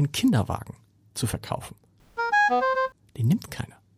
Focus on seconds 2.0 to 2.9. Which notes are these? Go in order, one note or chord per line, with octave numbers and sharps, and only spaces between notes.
A#4
G#5
B3
C5
C5